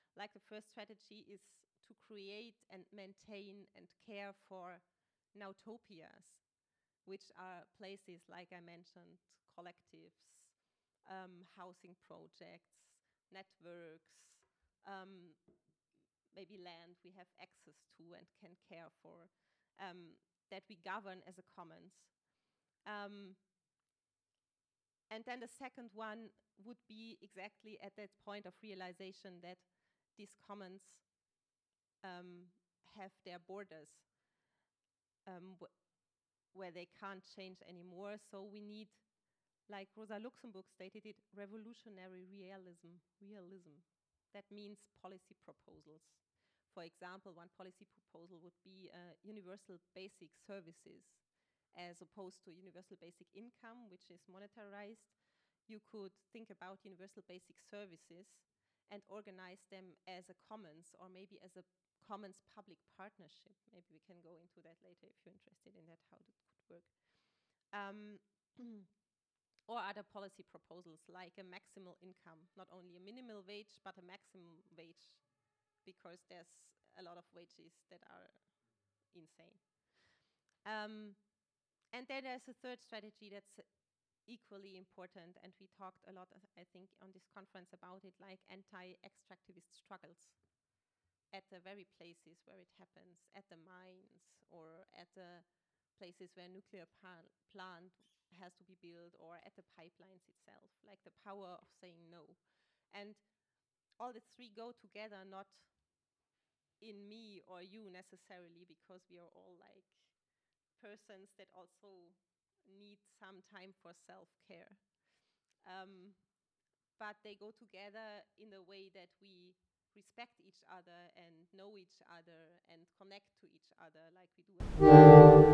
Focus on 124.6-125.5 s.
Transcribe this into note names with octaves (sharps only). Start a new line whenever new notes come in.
D3 D#3 D4 G4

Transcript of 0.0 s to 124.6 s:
Like the first strategy is to create and maintain and care for nowtopias, which are places, like I mentioned, collectives, um, housing projects, networks, um, maybe land we have access to and can care for um, that we govern as a commons. Um, and then the second one would be exactly at that point of realization that these commons um, have their borders um, wh where they can't change anymore. So we need, like Rosa Luxemburg stated it, revolutionary realism. Realism. That means policy proposals. For example, one policy proposal would be uh, universal basic services as opposed to universal basic income, which is monetarized. You could think about universal basic services and organize them as a commons or maybe as a commons public partnership. Maybe we can go into that later if you're interested in that, how that could work. Um, or other policy proposals like a maximal income, not only a minimal wage, but a maximum wage because there's a lot of wages that are insane. Um, and then there's a third strategy that's equally important, and we talked a lot, I think, on this conference about it, like anti-extractivist struggles at the very places where it happens, at the mines or at the places where nuclear plant has to be built or at the pipelines itself, like the power of saying no. And all the three go together, not in me or you necessarily, because we are all like persons that also need some time for self care. Um, but they go together in a way that we respect each other and know each other and connect to each other, like we do